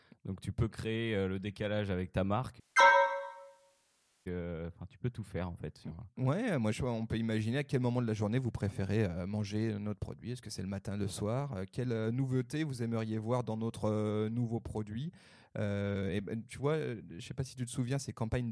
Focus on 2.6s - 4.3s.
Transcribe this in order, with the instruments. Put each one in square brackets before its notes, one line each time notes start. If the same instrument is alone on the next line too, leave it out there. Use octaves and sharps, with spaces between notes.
[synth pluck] C#5 A#5 B5 E6 G6 C7